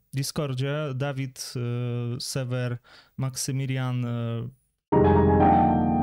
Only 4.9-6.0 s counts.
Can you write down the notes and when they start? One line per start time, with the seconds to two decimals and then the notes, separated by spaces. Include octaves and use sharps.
4.92 G1 F2 C3 D#3 G#3 A#5
5.04 G#5
5.16 A#5
5.28 G#5
5.40 D3 F3 A#3 D#4 G5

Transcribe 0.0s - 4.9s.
Discordzie. Dawid, yy, Sever, Maksymilian,